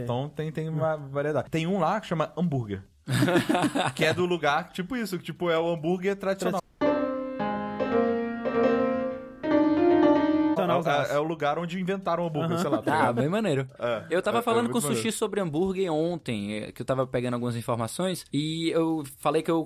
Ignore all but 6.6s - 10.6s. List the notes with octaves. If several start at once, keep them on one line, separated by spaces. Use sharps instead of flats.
D4
C4
G#3
C4
A#3
C4
A#3
C4
D#4
D4
F4
D#4
D4
D#4